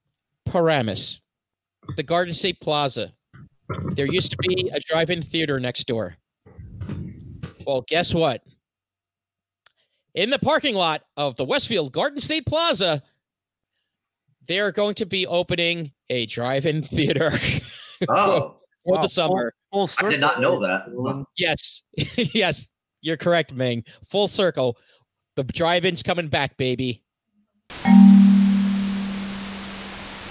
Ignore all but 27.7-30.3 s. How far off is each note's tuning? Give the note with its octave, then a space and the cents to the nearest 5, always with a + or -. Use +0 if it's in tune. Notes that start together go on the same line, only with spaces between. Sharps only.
G3 +0 A#3 +0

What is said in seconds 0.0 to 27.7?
Paramus, the Garden State Plaza. There used to be a drive-in theater next door. Well, guess what? In the parking lot of the Westfield Garden State Plaza, they're going to be opening a drive-in theater Oh, for Wow. the summer. Full I did not know that. Yes, yes, you're correct, Ming. Full circle. The drive-in's coming back, baby.